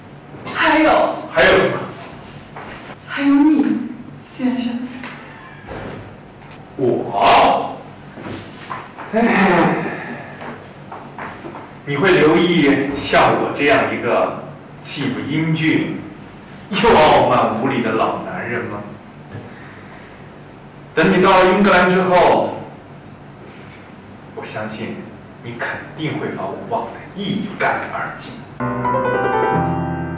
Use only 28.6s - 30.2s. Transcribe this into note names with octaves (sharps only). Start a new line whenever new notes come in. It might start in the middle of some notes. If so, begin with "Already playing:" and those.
Already playing: C2 B2 B3 A5 C6
B5
C5
B4
G4
G4
A4
G4
F2 C3 E3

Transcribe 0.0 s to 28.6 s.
还有还有什么？还有你，先生。我，唉，你会留意像我这样一个既不英俊又傲慢无礼的老男人吗？等你到了英格兰之后，我相信你肯定会把我忘得一干二净。